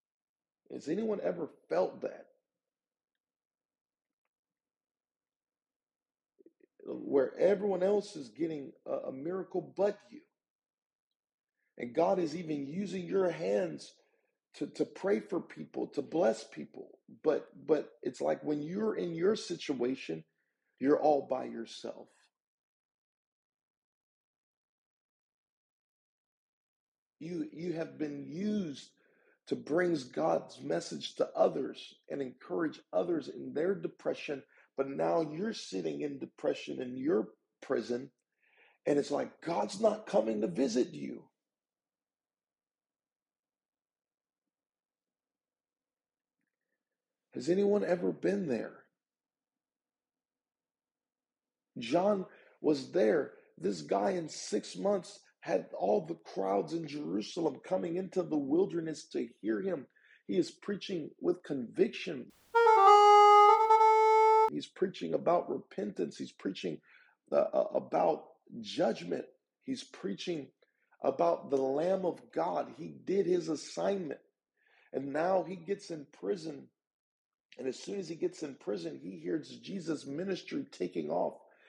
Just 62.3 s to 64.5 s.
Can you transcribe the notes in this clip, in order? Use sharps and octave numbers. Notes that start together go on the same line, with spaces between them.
A#4
A4
G4
G#4
A4
A4
A4
A4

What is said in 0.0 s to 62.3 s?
Has anyone ever felt that? Where everyone else is getting a, miracle but you. And God is even using your hands to, to pray for people, to bless people. But but it's like when you're in your situation, you're all by yourself. You you have been used to bring God's message to others and encourage others in their depression, but now you're sitting in depression in your prison, and it's like God's not coming to visit you. Has anyone ever been there? John was there. This guy in six months had all the crowds in Jerusalem coming into the wilderness to hear him. He is preaching with conviction.